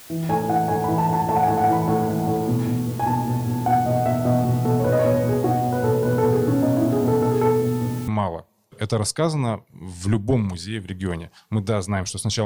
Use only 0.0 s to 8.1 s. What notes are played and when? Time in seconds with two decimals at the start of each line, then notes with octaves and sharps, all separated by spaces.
0.10 E3
0.29 A2 G#5
0.49 E3 F#5
0.68 A2 G#5
0.84 E3 B5
0.98 A5
1.08 A2 A5
1.28 A2 A5
1.36 F#5
1.43 A2 G#5
1.58 F#5
1.68 E3 B5
1.87 A2
2.08 E3
2.27 A2
2.47 B2
2.67 B2
2.87 B2
3.00 G#5
3.06 B2 A5
3.26 B2
3.46 B2
3.66 B2 F#5
3.85 B2 D#5
4.05 B2 E5
4.25 B2 D#5
4.44 B2
4.64 B2 A4
4.80 C#5
4.84 B2 B4
4.92 D#5
4.99 C#5
5.04 B2
5.14 B4
5.23 B2
5.29 G#4
5.44 B2 F#4
5.63 B2
5.72 B4
5.83 B2 A4
6.03 B2 B4
6.18 A4
6.23 B2
6.33 G#4
6.43 B2 C#4
6.62 B2 D#4
6.77 E4
6.82 B2
6.92 G#4
7.02 B2
7.08 A4
7.22 B2 A4
7.32 G#4
7.41 B2 A4
7.61 B2
7.81 B2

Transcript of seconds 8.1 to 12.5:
мало. Это рассказано в любом музее в регионе. Мы, да, знаем, что сначала